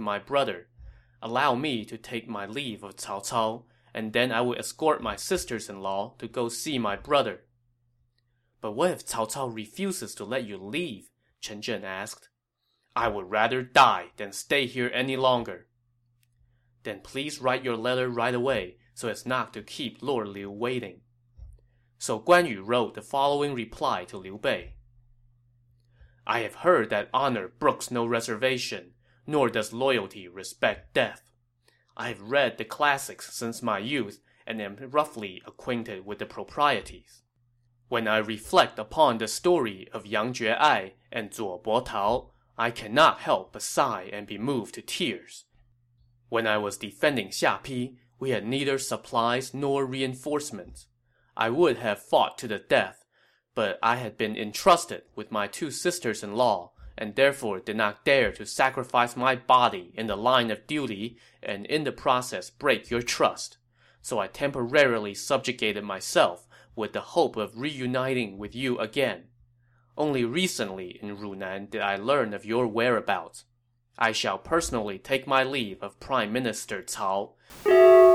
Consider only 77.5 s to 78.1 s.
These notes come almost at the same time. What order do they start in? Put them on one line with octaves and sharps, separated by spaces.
G#4 F#4 E5